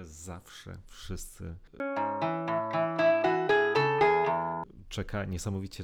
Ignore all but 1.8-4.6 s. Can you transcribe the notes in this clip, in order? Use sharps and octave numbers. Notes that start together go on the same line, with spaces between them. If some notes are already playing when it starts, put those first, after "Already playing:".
Already playing: C#4
G#2
E3
A2
E3
A2 E4
E3 F#4
A2 G#4
C#3 A4
E2 G#4
E2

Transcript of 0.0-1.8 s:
zawsze wszyscy